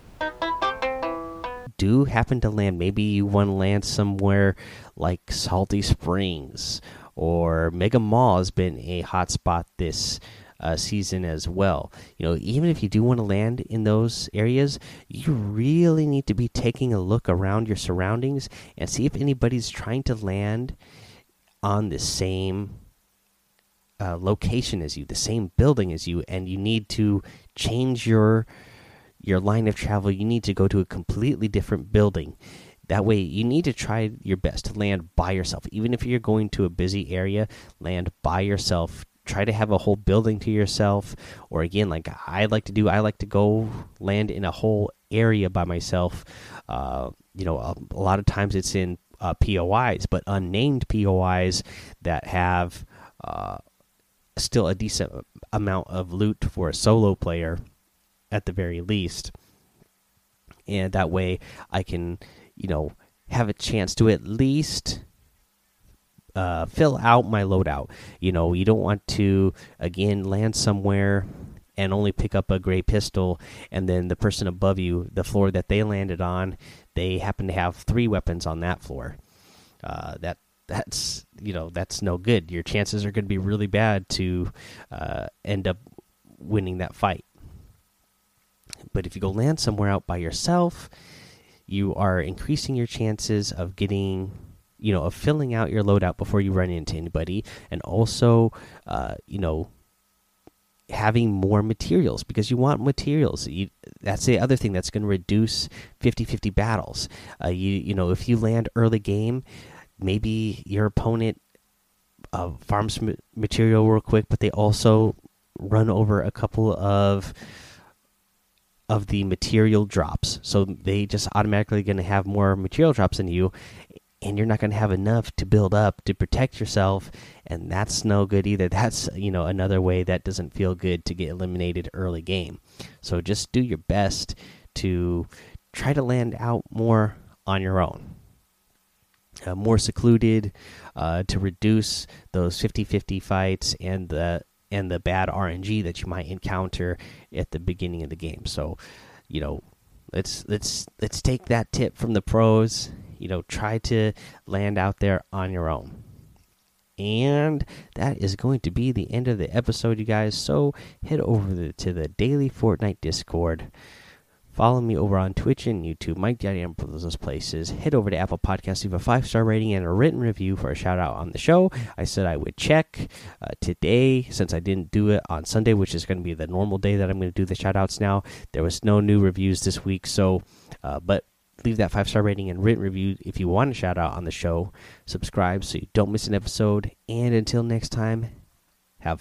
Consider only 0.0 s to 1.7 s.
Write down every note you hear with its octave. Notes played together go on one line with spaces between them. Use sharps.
B2 D#4
E4
A3 C4 G4
C4
E3
B3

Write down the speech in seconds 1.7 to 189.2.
do happen to land, maybe you want to land somewhere like Salty Springs or Mega Mall has been a hotspot this uh, season as well. You know, even if you do want to land in those areas, you really need to be taking a look around your surroundings and see if anybody's trying to land on the same uh, location as you, the same building as you, and you need to change your your line of travel, you need to go to a completely different building. That way, you need to try your best to land by yourself. Even if you're going to a busy area, land by yourself. Try to have a whole building to yourself. Or again, like I like to do, I like to go land in a whole area by myself. Uh, you know, a, a, lot of times it's in uh, POIs, but unnamed POIs that have uh, still a decent amount of loot for a solo player at the very least. And that way I can, you know, have a chance to at least uh, fill out my loadout. You know, you don't want to, again, land somewhere and only pick up a gray pistol, and then the person above you, the floor that they landed on, they happen to have three weapons on that floor. Uh, that that's you know that's no good. Your chances are going to be really bad to uh, end up winning that fight. But if you go land somewhere out by yourself, you are increasing your chances of getting, you know, of filling out your loadout before you run into anybody, and also, uh, you know, having more materials because you want materials. You, that's the other thing that's going to reduce 50-50 battles. Uh, you you know, if you land early game, maybe your opponent uh, farms material real quick, but they also run over a couple of of the material drops. So they just automatically going to have more material drops than you, and you're not going to have enough to build up to protect yourself, and that's no good either. That's you know another way that doesn't feel good to get eliminated early game. So just do your best to try to land out more on your own. Uh, more secluded uh, to reduce those 50 50 fights and the and the bad RNG that you might encounter at the beginning of the game. So, you know, let's let's let's take that tip from the pros. You know, try to land out there on your own. And that is going to be the end of the episode, you guys. So head over to the daily Fortnite Discord Follow me over on Twitch and YouTube, Mike Daddy on those places. Head over to Apple Podcasts, leave a five star rating and a written review for a shout out on the show. I said I would check uh, today since I didn't do it on Sunday, which is going to be the normal day that I'm going to do the shout outs now. There was no new reviews this week, so uh, but leave that five star rating and written review if you want a shout out on the show. Subscribe so you don't miss an episode. And until next time, have